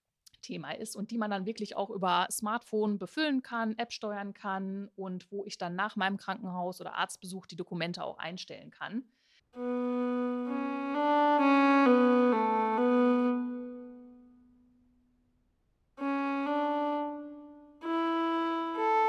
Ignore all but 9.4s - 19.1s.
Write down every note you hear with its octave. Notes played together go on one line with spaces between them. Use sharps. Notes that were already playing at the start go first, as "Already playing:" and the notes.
B3
C#4
D4
C#4
B3
A3
B3
C#4
D4
E4
A4